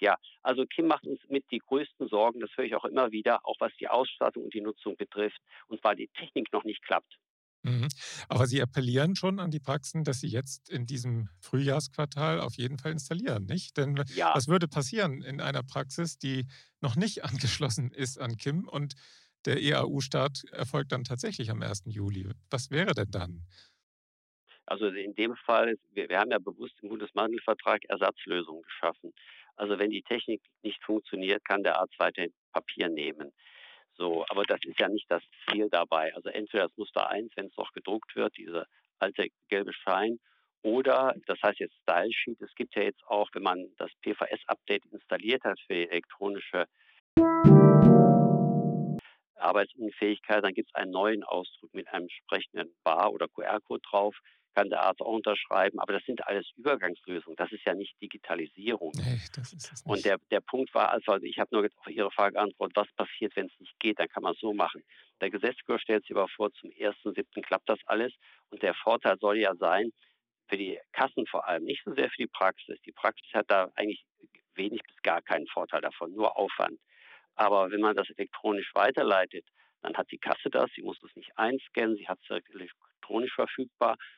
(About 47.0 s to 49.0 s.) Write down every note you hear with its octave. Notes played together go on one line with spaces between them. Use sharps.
E4
D3 D#3 G3 A3 E4 G4
F#3 A#3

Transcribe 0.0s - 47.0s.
Ja, also Kim macht uns mit die größten Sorgen, das höre ich auch immer wieder, auch was die Ausstattung und die Nutzung betrifft und weil die Technik noch nicht klappt. Mhm. Aber Sie appellieren schon an die Praxen, dass Sie jetzt in diesem Frühjahrsquartal auf jeden Fall installieren, nicht? Denn ja. was würde passieren in einer Praxis, die noch nicht angeschlossen ist an Kim und der EAU-Start erfolgt dann tatsächlich am 1. Juli? Was wäre denn dann? Also in dem Fall, wir, wir haben ja bewusst im Bundesmantelvertrag Ersatzlösungen geschaffen. Also wenn die Technik nicht funktioniert, kann der Arzt weiterhin Papier nehmen. So, aber das ist ja nicht das Ziel dabei. Also entweder das Muster 1, wenn es noch gedruckt wird, diese alte gelbe Schein, oder das heißt jetzt Style Sheet. Es gibt ja jetzt auch, wenn man das PVS-Update installiert hat für elektronische